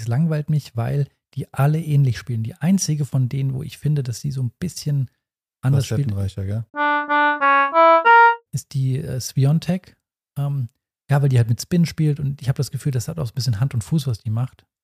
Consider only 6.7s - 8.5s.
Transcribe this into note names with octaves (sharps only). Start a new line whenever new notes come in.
D4
D4
C#4
E4
A#4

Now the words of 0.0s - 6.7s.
Es langweilt mich, weil die alle ähnlich spielen. Die einzige von denen, wo ich finde, dass sie so ein bisschen anders spielt, Facettenreicher, gell?